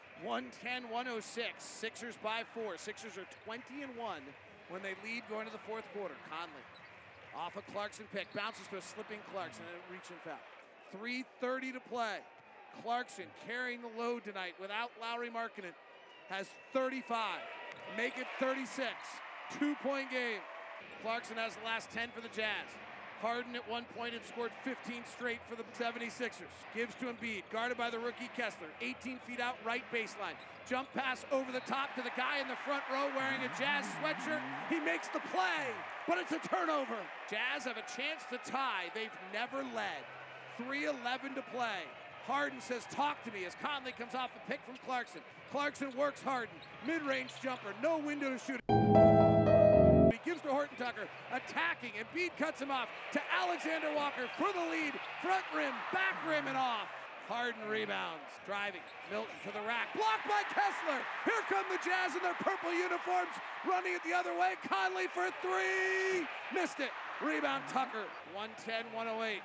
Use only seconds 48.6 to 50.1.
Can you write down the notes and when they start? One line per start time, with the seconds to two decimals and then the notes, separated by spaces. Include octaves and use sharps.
48.69 A2 E3 G#3 G5
48.95 E5
49.20 E5
49.46 D#5
49.73 E2 C#3 F#3 A#3 E5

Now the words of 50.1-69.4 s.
He gives to Horton Tucker, attacking. and Embiid cuts him off to Alexander Walker for the lead. Front rim, back rim, and off. Harden rebounds, driving. Melton to the rack, blocked by Kessler. Here come the Jazz in their purple uniforms, running it the other way. Conley for three, missed it. Rebound Tucker, 110 108.